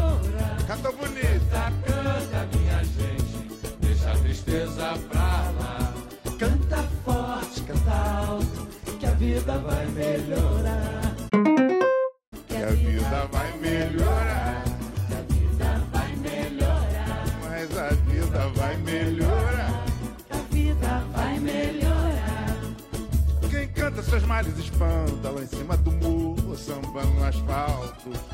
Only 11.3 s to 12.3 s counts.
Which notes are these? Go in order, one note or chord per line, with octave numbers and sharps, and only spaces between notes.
G#3
D#4
C4
F#4
C5